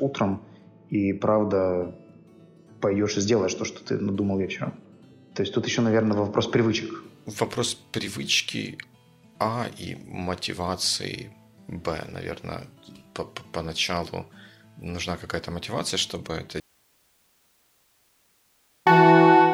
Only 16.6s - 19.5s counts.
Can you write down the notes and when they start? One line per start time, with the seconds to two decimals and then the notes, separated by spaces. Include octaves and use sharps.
18.87 E3 F#4 A5